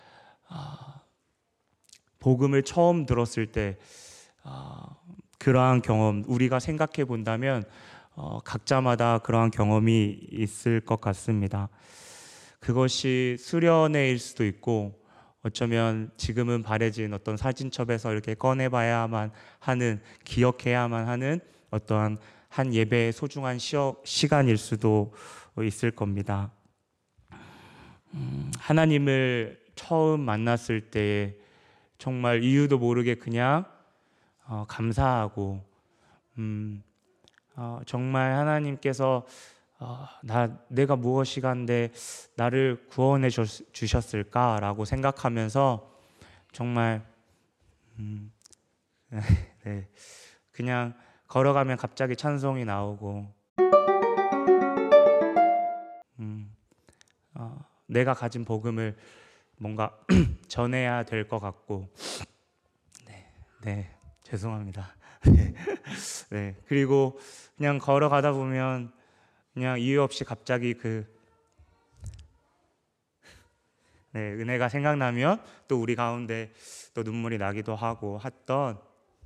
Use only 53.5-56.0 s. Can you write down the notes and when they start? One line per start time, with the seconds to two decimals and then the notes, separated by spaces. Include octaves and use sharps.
53.58 F#4
53.72 D5
53.87 G4
54.02 A#4
54.17 G4
54.32 C#4
54.47 F#4
54.61 C#4
54.77 A4
54.92 D5
55.06 A4
55.21 E4
55.36 F5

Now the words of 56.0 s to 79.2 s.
음, 어, 내가 가진 복음을 뭔가 전해야 될 것 같고 네, 네. 죄송합니다. 네, 네. 그리고 그냥 걸어가다 보면 그냥 이유 없이 갑자기 그 네, 은혜가 생각나면 또 우리 가운데 또 눈물이 나기도 하고 했던